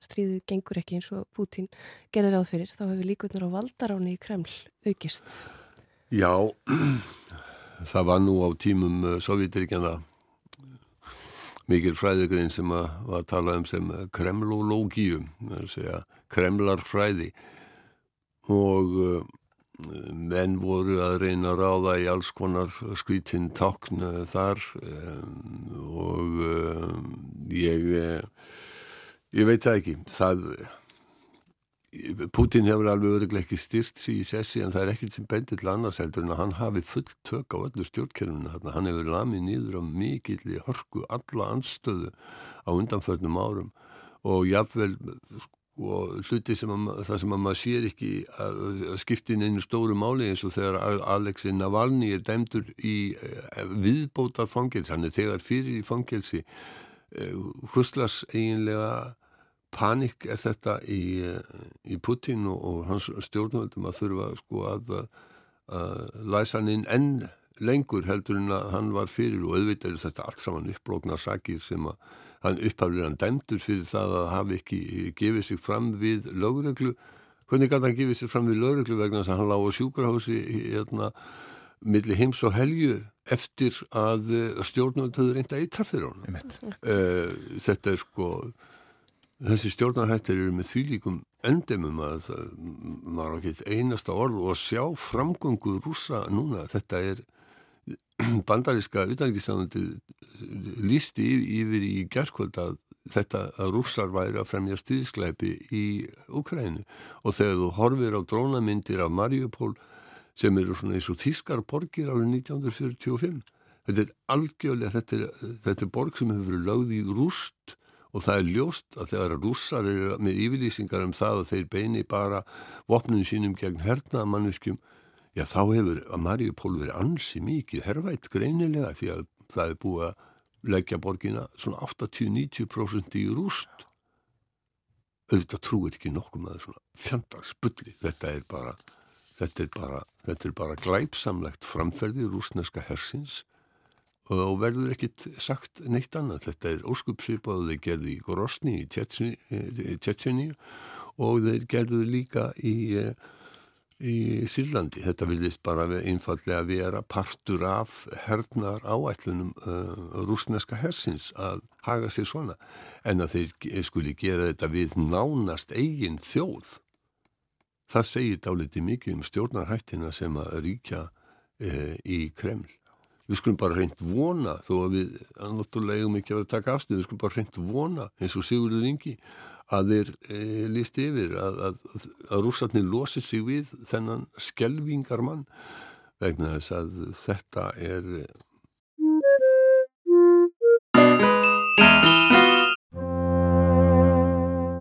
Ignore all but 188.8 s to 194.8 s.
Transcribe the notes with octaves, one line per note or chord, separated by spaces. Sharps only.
D#4
C#5
C5
F4
A#4
B2 D4 D#6
G#3 B4
E7
E2 G#3 F6 D#7 F7
E3 F7 G7
B3 F4 F#4
F2 C4